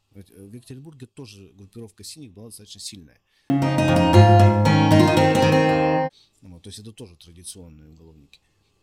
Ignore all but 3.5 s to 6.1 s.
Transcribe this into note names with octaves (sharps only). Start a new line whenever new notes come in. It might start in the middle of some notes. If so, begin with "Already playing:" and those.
Already playing: C#3
F2 D#4
D#4
F2
D#4
G#2 F4
G#2
D#3 C#4
D#3 D#4
F4
D#4
D#3 C4
C4
D#3
C4
D#2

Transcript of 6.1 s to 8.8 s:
Вот, то есть это тоже традиционные уголовники.